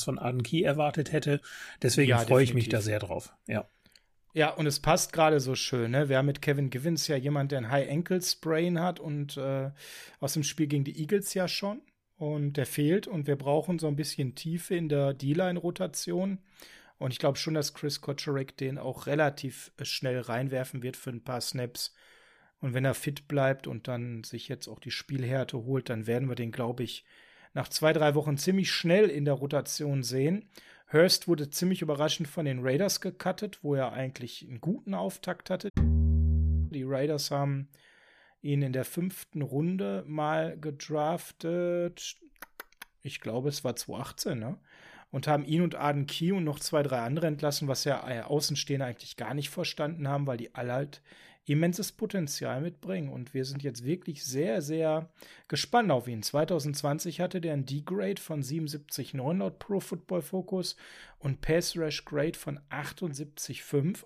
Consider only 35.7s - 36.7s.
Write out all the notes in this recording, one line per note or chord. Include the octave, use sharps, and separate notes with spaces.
D#2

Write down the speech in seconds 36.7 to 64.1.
Die Raiders haben ihn in der fünften Runde mal gedraftet ich glaube, es war 2018, ne? Und haben ihn und Aden Key und noch zwei, drei andere entlassen, was ja äh, Außenstehende eigentlich gar nicht verstanden haben, weil die alle halt immenses Potenzial mitbringen. Und wir sind jetzt wirklich sehr, sehr gespannt auf ihn. 2020 hatte der ein D-Grade von 77,9 laut Pro Football Focus und Pass Rush Grade von 78,5.